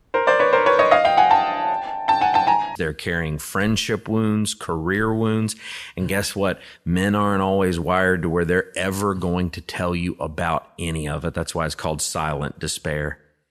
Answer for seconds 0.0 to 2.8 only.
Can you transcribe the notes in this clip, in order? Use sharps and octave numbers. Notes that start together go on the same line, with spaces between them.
A#4 C5
C5 D5
B4 C#5
A#4 C5
B4 C#5
C#5 D#5
D#5 F5
F5 G5
F#5 G#5
G5 A5
G5 A5
F#5 G#5
G5 A5
G#5 A#5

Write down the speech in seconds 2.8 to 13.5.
They're carrying friendship wounds, career wounds. And guess what? Men aren't always wired to where they're ever going to tell you about any of it. That's why it's called silent despair.